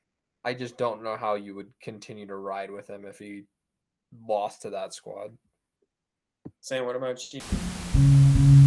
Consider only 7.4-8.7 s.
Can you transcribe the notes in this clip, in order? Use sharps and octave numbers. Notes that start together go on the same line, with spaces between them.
F3
C#3
C#3